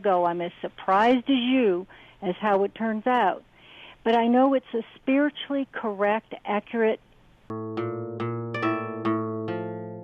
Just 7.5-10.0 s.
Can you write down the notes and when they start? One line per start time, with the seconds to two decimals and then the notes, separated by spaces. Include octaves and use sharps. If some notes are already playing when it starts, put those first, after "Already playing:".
Already playing: A2
7.77 A#2
8.20 A#2
8.54 D5
8.62 A2 E5
9.05 A2
9.48 F3